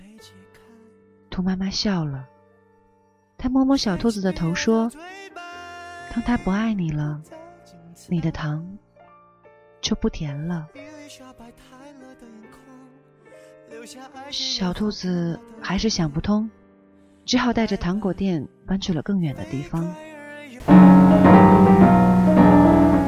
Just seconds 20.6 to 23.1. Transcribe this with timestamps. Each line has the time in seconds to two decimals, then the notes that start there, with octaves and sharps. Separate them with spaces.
20.68 F#1 F#2 D#3 F#3 D4
20.82 C#4
21.11 D#4
21.24 A1 G2 D#3 F#3 F4
21.34 G4
21.52 G4
21.66 G4
21.81 B1 B2 F#3 F4
22.27 D#4
22.36 E1 E2 B2 F#3 D4
22.51 D4
22.65 E4
22.79 D4
22.93 C#4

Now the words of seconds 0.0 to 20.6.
兔妈妈笑了，她摸摸小兔子的头说：“当他不爱你了，你的糖就不甜了。”小兔子还是想不通，只好带着糖果店搬去了更远的地方。